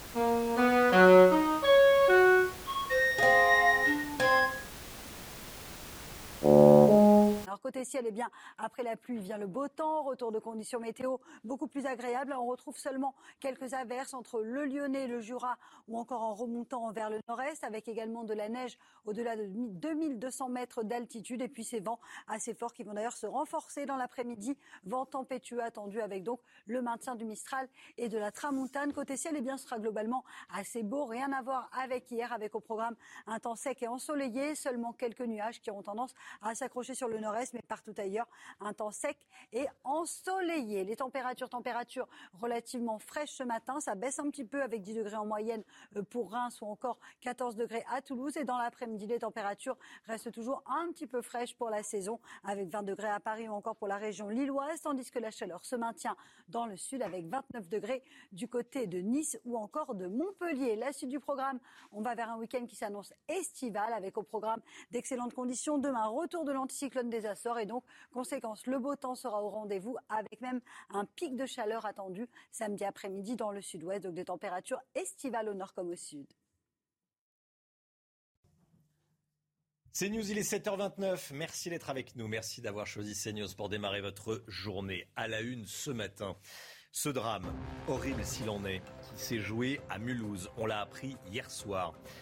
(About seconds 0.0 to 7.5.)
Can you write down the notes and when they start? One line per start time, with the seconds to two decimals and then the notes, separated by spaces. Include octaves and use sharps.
0.15 A#3
0.57 B3
0.92 F#3
1.31 D#4
1.63 C#5
2.08 F#4
2.66 C#6
2.90 C5 A#6
3.18 C4 G#4 F5
3.86 D4
4.20 C4 C6 G#6
6.43 D2
6.89 G#3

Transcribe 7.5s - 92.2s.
Alors côté ciel, eh bien, après la pluie vient le beau temps, retour de conditions météo beaucoup plus agréables. On retrouve seulement quelques averses entre le Lyonnais, le Jura, ou encore en remontant vers le nord-est, avec également de la neige au-delà de 2200 mètres d'altitude. Et puis ces vents assez forts qui vont d'ailleurs se renforcer dans l'après-midi. Vent tempétueux attendu avec donc le maintien du Mistral et de la Tramontane. Côté ciel, eh bien, ce sera globalement assez beau. Rien à voir avec hier, avec au programme un temps sec et ensoleillé. Seulement quelques nuages qui auront tendance à s'accrocher sur le nord-est, mais partout ailleurs, un temps sec et ensoleillé. Les températures, températures relativement fraîches ce matin. Ça baisse un petit peu avec 10 degrés en moyenne euh, pour Reims ou encore 14 degrés à Toulouse. Et dans la après-midi, les températures restent toujours un petit peu fraîches pour la saison, avec 20 degrés à Paris ou encore pour la région lilloise, tandis que la chaleur se maintient dans le sud avec 29 degrés du côté de Nice ou encore de Montpellier. La suite du programme, on va vers un week-end qui s'annonce estival avec au programme d'excellentes conditions. Demain, retour de l'anticyclone des Açores et donc, conséquence, le beau temps sera au rendez-vous avec même un pic de chaleur attendu samedi après-midi dans le sud-ouest, donc des températures estivales au nord comme au sud. C'est News, il est 7h29. Merci d'être avec nous. Merci d'avoir choisi CNews pour démarrer votre journée à la une ce matin. Ce drame, horrible s'il en est, qui s'est joué à Mulhouse, on l'a appris hier soir.